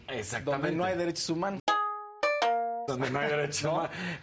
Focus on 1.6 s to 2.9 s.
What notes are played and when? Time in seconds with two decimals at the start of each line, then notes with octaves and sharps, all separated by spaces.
1.68 G#4
2.23 D5
2.42 A#3